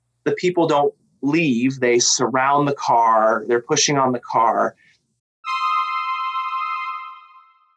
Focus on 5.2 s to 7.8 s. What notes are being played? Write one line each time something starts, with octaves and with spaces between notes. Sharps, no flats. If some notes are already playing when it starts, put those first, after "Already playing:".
C6 D#6 E6